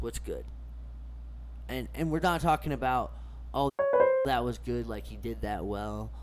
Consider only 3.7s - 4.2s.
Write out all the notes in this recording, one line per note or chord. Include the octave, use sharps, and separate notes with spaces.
C#5
B4
C5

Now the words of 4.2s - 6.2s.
that was good like he did that well.